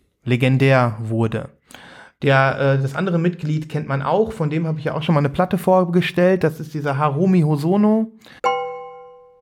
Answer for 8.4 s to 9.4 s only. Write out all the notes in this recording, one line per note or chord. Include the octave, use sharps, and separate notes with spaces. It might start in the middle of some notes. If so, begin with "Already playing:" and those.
B4 G5 C6